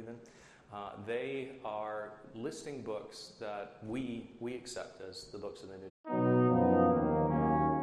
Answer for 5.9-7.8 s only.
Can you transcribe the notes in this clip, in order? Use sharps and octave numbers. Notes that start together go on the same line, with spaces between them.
B2 F#3 B3 D#4
F#2 F3 B3 D#4
D#2 D#3 A#3
D#2 C#3 F#3 A#3 C#4